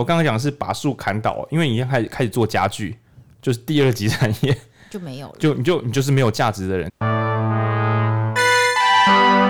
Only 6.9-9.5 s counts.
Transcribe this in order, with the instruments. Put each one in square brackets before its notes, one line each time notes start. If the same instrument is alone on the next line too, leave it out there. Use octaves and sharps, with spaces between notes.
[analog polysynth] A2 [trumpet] D5
[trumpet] G#3
[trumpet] B4 [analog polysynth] A6 C7
[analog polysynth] G5 A5 [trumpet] B5
[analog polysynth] G3 B3